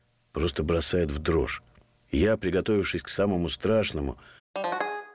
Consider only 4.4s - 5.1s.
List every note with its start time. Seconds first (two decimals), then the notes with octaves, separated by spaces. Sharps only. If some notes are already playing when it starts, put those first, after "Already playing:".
4.56 G3
4.64 F3
4.72 F#4
4.80 G#4